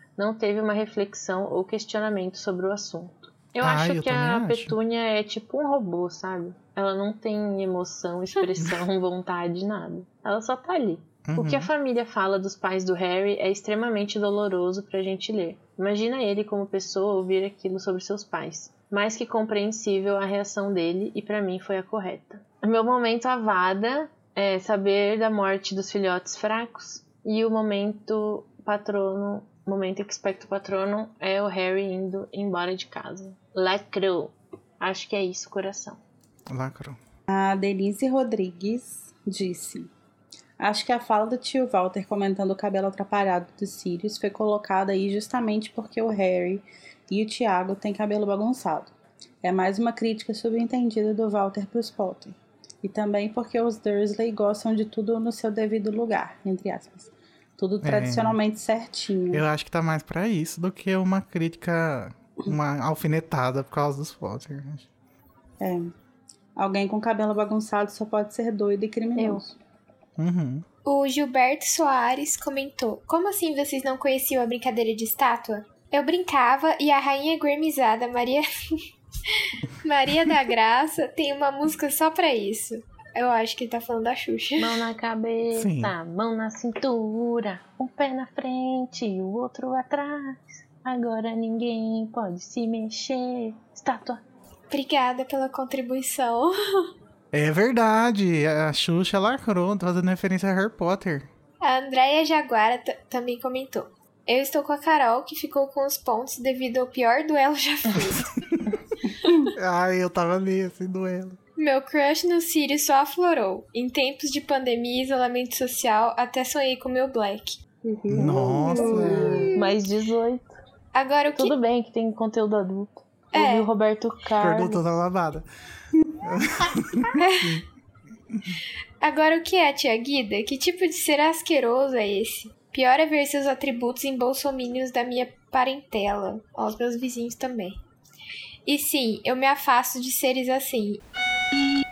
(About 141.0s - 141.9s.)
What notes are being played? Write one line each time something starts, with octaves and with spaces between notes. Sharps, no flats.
F#5
C#4